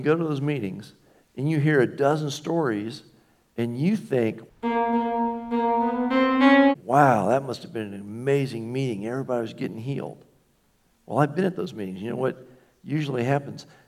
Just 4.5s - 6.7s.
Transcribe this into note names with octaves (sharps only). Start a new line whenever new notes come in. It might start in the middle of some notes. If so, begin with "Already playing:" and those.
A#3
A#3
A#3
B3
C4
C#4